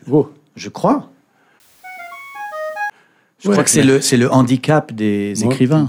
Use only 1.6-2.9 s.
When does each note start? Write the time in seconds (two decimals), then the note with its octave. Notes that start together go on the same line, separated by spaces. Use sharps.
1.84 F#5
1.98 F5
2.12 C#6
2.35 G#5
2.52 D#5
2.76 G#5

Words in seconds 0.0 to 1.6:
vous. Je crois.